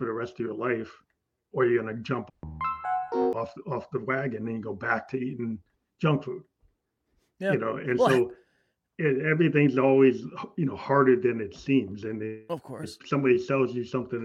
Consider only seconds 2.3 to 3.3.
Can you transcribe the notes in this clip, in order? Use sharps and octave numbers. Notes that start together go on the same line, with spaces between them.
D#2
C6 E6
F#5 G#5
C4 F#4 A#4